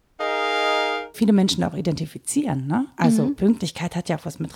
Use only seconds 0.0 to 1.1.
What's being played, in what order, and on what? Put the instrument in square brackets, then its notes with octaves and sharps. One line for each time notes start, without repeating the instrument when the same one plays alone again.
[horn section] D#4 G#4 A#4 D#5 F5